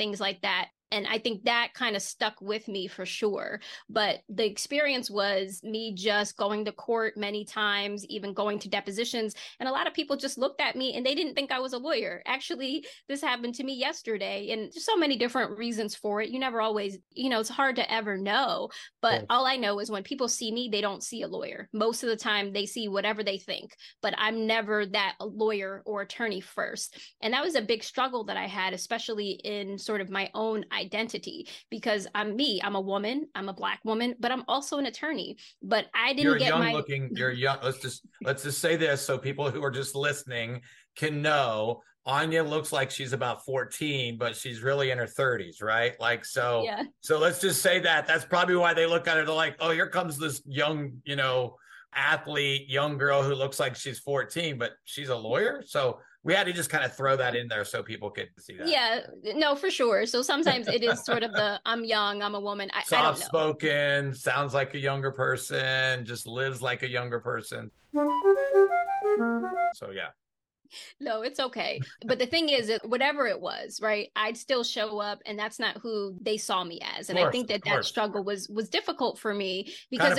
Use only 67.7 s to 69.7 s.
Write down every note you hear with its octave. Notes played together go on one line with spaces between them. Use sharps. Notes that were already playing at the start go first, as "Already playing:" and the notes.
D4
B5
G4
C#5
G4
F5
G5
G#4
A#3
F#4
F5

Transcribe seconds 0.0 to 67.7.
things like that and I think that kind of stuck with me for sure. But the experience was me just going to court many times, even going to depositions. And a lot of people just looked at me and they didn't think I was a lawyer. Actually, this happened to me yesterday, and so many different reasons for it. You never always, you know, it's hard to ever know. But all I know is when people see me, they don't see a lawyer. Most of the time, they see whatever they think. But I'm never that lawyer or attorney first. And that was a big struggle that I had, especially in sort of my own identity because I'm me. I'm a woman. I'm a black woman, but I'm also an attorney. But I didn't you're get young my looking. You're young. Let's just let's just say this so people who are just listening can know. Aigné looks like she's about 14, but she's really in her 30s, right? Like so. Yeah. So let's just say that. That's probably why they look at her. They're like, oh, here comes this young, you know, athlete, young girl who looks like she's 14, but she's a lawyer. So we had to just kind of throw that in there so people could see that. Yeah, no, for sure. So sometimes it is sort of the I'm young, I'm a woman. I, Soft spoken, sounds like a younger person, just lives like a younger person.